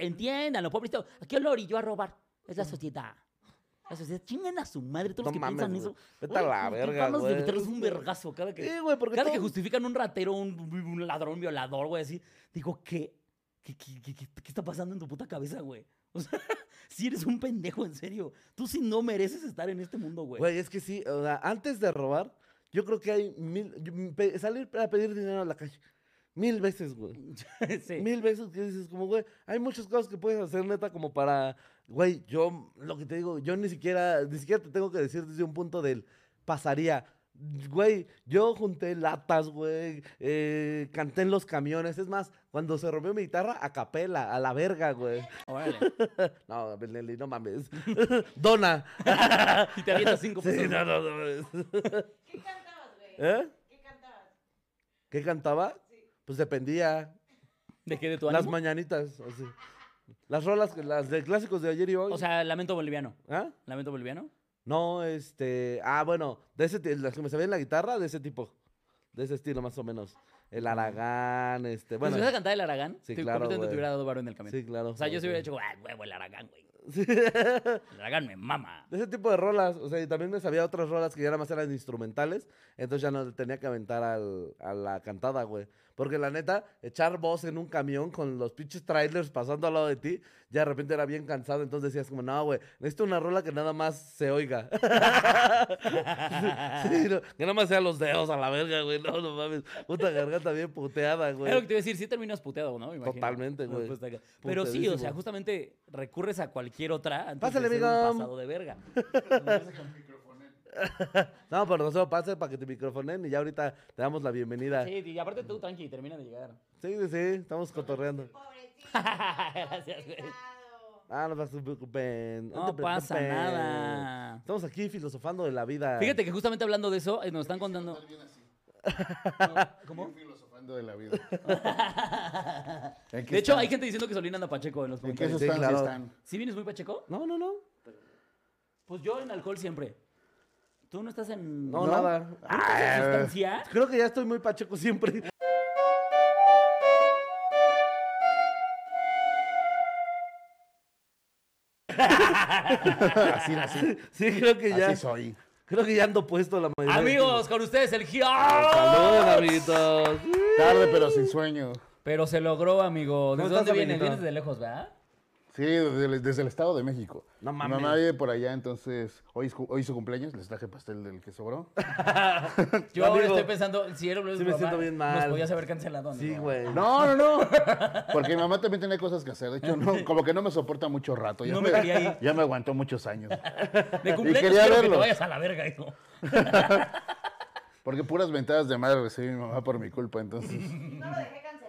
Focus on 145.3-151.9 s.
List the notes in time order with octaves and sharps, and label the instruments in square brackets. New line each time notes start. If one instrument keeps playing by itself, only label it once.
[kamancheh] C5 [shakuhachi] F5
[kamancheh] C#5 [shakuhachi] F#5
[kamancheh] D5 [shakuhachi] F#5
[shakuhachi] G5
[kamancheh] D5
[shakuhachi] G5
F#5
[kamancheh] C#5 [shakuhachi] E5
[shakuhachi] F#5
[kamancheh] D5 [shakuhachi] F#5
[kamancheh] F5
[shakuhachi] F5 [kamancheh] F#5